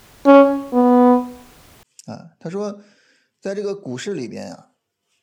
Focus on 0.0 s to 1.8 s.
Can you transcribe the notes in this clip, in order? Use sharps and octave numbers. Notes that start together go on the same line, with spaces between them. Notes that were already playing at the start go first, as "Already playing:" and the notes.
C#4
B3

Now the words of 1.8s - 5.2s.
啊，他说，在这个股市里边呀。